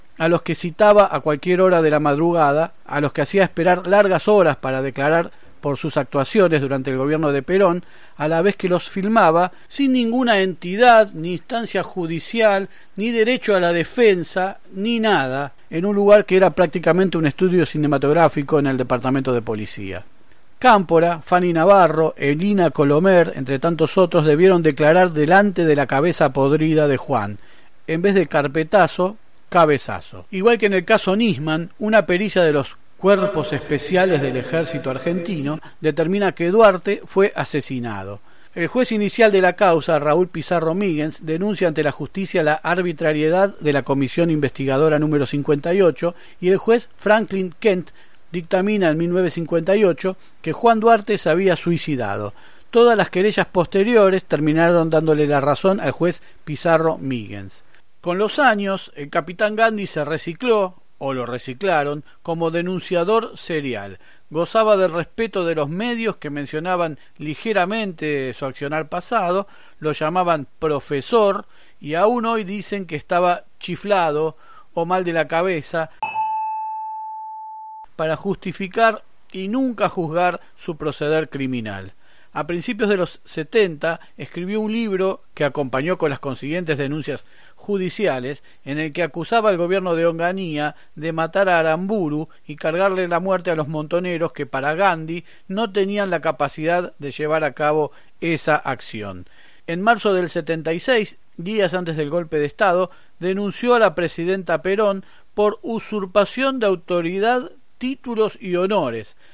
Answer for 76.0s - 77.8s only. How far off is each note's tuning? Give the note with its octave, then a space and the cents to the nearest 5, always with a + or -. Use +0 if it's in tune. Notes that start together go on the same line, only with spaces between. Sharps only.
A5 -10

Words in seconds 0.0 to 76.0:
a los que citaba a cualquier hora de la madrugada, a los que hacía esperar largas horas para declarar por sus actuaciones durante el gobierno de Perón, a la vez que los filmaba sin ninguna entidad, ni instancia judicial, ni derecho a la defensa, ni nada, en un lugar que era prácticamente un estudio cinematográfico en el departamento de policía. Cámpora, Fanny Navarro, Elina Colomer, entre tantos otros, debieron declarar delante de la cabeza podrida de Juan. En vez de carpetazo, cabezazo. Igual que en el caso Nisman, una pericia de los cuerpos especiales del ejército argentino determina que Duarte fue asesinado. El juez inicial de la causa, Raúl Pizarro Míguez, denuncia ante la justicia la arbitrariedad de la comisión investigadora número 58 y el juez Franklin Kent dictamina en 1958 que Juan Duarte se había suicidado. Todas las querellas posteriores terminaron dándole la razón al juez Pizarro Míguez. Con los años, el capitán Gandhi se recicló, o lo reciclaron, como denunciador serial. Gozaba del respeto de los medios que mencionaban ligeramente su accionar pasado, lo llamaban profesor, y aún hoy dicen que estaba chiflado o mal de la cabeza